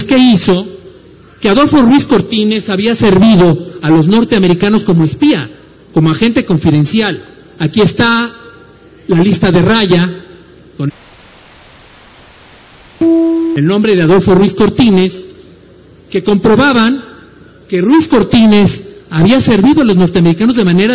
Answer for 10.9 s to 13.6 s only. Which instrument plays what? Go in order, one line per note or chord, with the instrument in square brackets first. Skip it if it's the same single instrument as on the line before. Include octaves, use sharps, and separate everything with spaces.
[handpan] E4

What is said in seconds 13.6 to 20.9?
el nombre de Adolfo Ruiz Cortines, que comprobaban que Ruiz Cortines había servido a los norteamericanos de manera